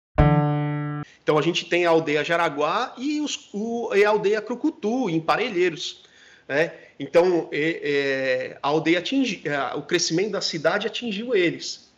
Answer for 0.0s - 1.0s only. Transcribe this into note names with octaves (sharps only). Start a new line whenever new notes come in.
D3 E3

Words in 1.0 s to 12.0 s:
Então a gente tem a aldeia Jaraguá e, os, o, e a aldeia Crucutu, em Parelheiros. Né? Então a aldeia atingi, o crescimento da cidade atingiu eles.